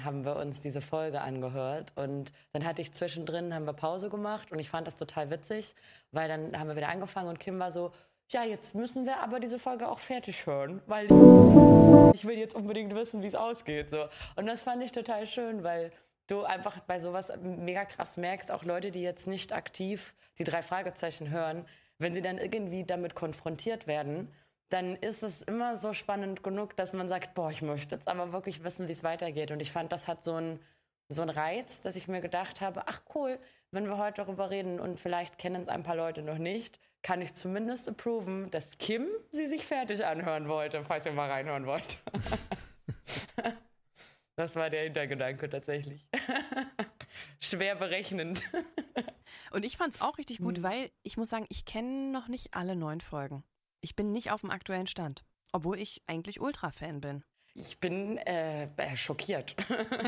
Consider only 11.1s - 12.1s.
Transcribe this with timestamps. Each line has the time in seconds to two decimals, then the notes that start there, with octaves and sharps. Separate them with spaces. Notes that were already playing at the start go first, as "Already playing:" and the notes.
Already playing: D3 F#3 B3 D4
11.20 F#3 B3 D4
11.37 A2
11.54 E3 D4
11.71 A2
11.88 E3 D4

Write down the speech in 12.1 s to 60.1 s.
ich will jetzt unbedingt wissen, wie es ausgeht. So. Und das fand ich total schön, weil du einfach bei sowas mega krass merkst, auch Leute, die jetzt nicht aktiv die drei Fragezeichen hören, wenn sie dann irgendwie damit konfrontiert werden, dann ist es immer so spannend genug, dass man sagt, boah, ich möchte jetzt aber wirklich wissen, wie es weitergeht. Und ich fand, das hat so einen so einen Reiz, dass ich mir gedacht habe, ach cool, wenn wir heute darüber reden und vielleicht kennen es ein paar Leute noch nicht, kann ich zumindest approven, dass Kim sie sich fertig anhören wollte, falls ihr mal reinhören wollt. das war der Hintergedanke tatsächlich. Schwer berechnend. Und ich fand es auch richtig gut, weil ich muss sagen, ich kenne noch nicht alle neun Folgen. Ich bin nicht auf dem aktuellen Stand, obwohl ich eigentlich Ultra-Fan bin. Ich bin äh, äh, schockiert.